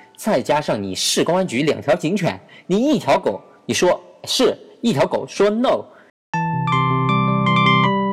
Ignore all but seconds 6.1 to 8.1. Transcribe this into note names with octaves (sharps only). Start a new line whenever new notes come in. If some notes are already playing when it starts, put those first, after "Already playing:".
E3 A5
C3
D6
C3 C6
C3
G3 D6
G3
E3 C6
D6
C3 C6
G3 B5